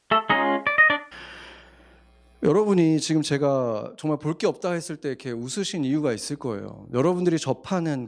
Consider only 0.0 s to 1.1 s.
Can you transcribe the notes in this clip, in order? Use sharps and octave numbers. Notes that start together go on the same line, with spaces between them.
A3 A4
G#3 C#4 D#4 F4 D#5
D5
D#5
D4 D5